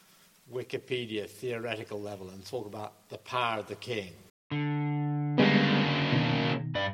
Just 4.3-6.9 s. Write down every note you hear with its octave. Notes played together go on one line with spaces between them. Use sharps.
D3
C#3 G3 G#3 A#3 B3
B2 D#3
G2 B4 D5